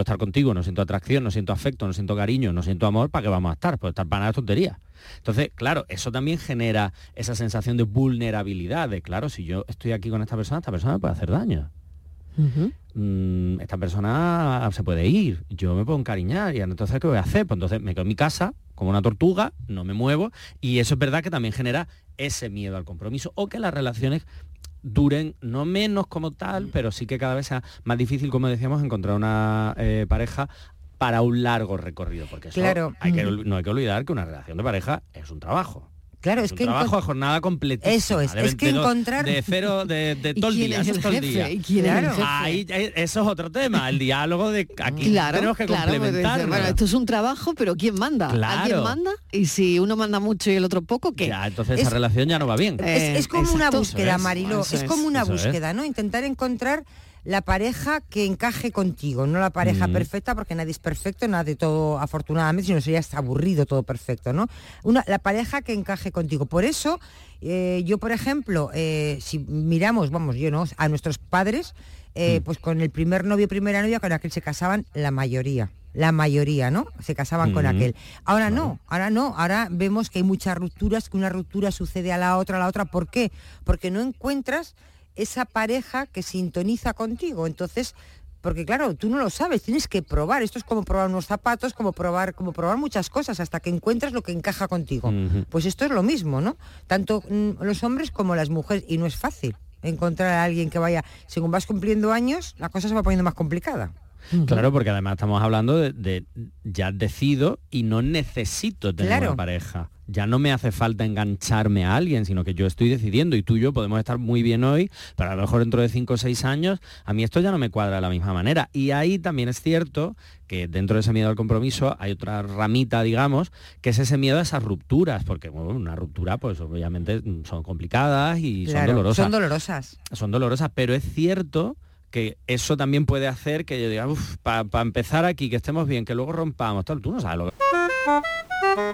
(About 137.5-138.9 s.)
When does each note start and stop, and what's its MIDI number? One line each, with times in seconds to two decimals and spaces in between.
137.61 137.71 73
137.73 137.87 65
137.89 138.05 72
138.06 138.18 62
138.23 138.40 76
138.50 138.61 78
138.62 138.73 67
138.77 138.90 56